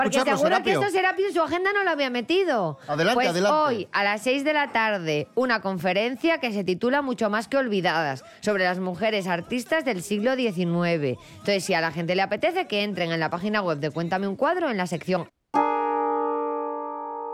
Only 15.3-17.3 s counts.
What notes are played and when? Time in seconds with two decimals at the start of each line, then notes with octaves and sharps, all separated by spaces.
15.54 D4 G#4 A#4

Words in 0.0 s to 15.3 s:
Porque escucharlo, seguro Serapio. que esto Serapio en su agenda no lo había metido. Adelante, pues adelante. hoy, a las 6 de la tarde, una conferencia que se titula Mucho más que olvidadas, sobre las mujeres artistas del siglo XIX. Entonces, si a la gente le apetece, que entren en la página web de Cuéntame un cuadro, en la sección